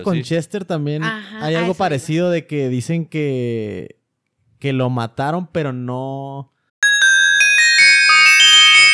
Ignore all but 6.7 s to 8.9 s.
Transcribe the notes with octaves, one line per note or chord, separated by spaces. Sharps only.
G#6
G6
D#7
A#6
C#7
D#6
E7
G7
G7
C#7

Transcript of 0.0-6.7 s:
con sí. Chester también Ajá, hay algo parecido de que dicen que, que lo mataron, pero no,